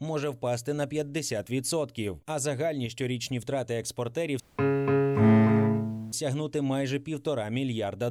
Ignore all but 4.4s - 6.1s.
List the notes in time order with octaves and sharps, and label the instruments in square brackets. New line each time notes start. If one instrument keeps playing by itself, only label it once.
[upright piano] C#3
C#3
[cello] A2 [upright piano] C#3
[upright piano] C#3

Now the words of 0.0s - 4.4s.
може впасти на 50%, а загальні щорічні втрати експортерів